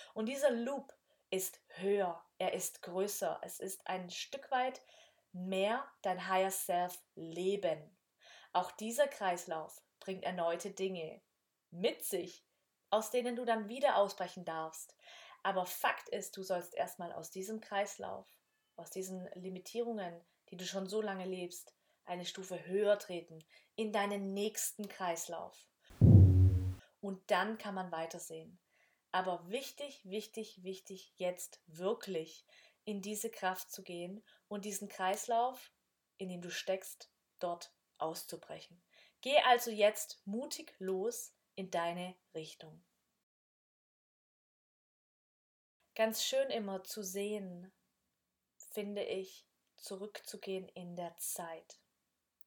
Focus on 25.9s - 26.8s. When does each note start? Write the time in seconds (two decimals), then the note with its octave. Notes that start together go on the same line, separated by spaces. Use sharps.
26.01 F2
26.07 G#2
26.12 F#2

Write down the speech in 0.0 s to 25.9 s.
Und dieser Loop ist höher, er ist größer, es ist ein Stück weit mehr dein Higher Self Leben. Auch dieser Kreislauf bringt erneute Dinge mit sich, aus denen du dann wieder ausbrechen darfst. Aber Fakt ist, du sollst erstmal aus diesem Kreislauf, aus diesen Limitierungen, die du schon so lange lebst, eine Stufe höher treten, in deinen nächsten Kreislauf.